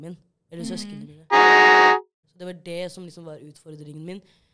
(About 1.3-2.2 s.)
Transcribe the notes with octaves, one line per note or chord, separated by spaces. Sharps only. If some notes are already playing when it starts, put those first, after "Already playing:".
F#4 G#4 A#5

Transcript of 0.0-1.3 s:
min eller søsknene mine.